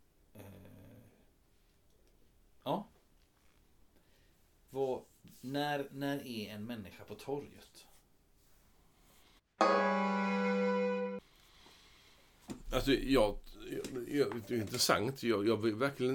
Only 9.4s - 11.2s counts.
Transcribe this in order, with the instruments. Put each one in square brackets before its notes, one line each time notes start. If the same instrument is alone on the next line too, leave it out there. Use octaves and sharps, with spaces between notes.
[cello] G3 [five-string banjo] G#4 C#5 [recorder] B4